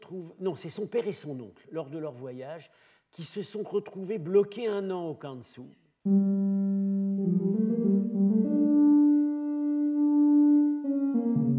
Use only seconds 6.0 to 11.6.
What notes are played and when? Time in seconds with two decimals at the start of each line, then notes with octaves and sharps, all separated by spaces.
6.05 G3
7.18 G3
7.25 F3
7.40 G3
7.54 A3
7.70 A#3
7.84 G3
8.14 G3
8.30 A3
8.45 D4
10.84 C#4
11.14 A#3
11.36 C#3